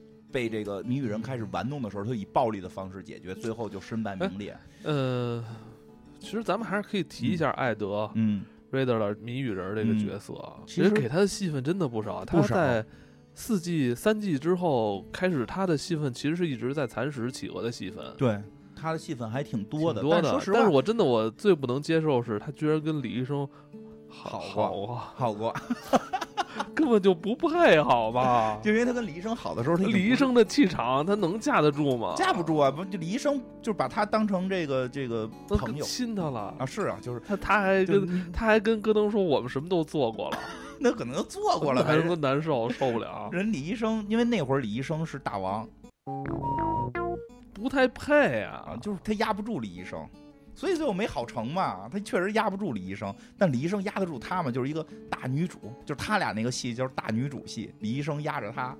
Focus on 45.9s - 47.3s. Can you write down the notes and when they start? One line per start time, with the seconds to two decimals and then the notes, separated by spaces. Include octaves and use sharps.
46.07 C#3 G5
46.26 D#1 E4
46.41 A#5
46.58 G#1 E4
46.77 B2
46.95 A#1 F4 A#4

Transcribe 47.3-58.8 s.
不太配啊，啊。就是他压不住李医生，所以最后没好成嘛。他确实压不住李医生，但李医生压得住他嘛，就是一个大女主，就是他俩那个戏就是大女主戏，李医生压着他，